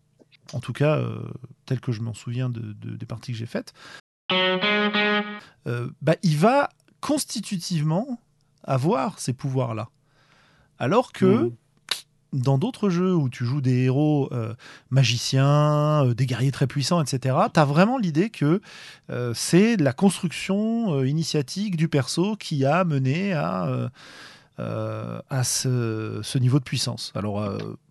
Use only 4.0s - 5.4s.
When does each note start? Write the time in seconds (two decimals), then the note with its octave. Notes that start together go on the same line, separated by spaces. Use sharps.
4.31 F#3
4.63 G#3
4.95 G#3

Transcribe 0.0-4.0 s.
en tout cas euh, tel que je m'en souviens de, de- des parties que j'ai faites,